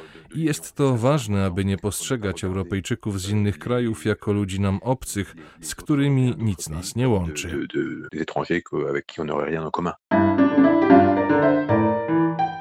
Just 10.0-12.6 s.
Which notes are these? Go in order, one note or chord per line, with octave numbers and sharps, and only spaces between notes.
G2 E4
D4
D3
D4
E4
G4
G2 D4 F4
A#4 D5
D3
C5 E5
A2 A#4 D5
E3
G5